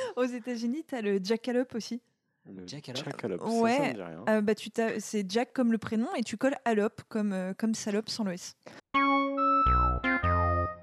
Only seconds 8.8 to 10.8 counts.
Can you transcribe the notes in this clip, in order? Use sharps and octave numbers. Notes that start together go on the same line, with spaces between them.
C#4 C#6
E6
B1
C4 F4
F2 D#5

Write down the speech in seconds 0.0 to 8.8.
aux États-Unis, tu as le jackalope aussi. Le Jackalope. jackalope, ça, Ouais. ça rien. Euh, bah, tu t'as- c'est Jack comme le prénom et tu colles alope comme, euh, comme salope sans le S.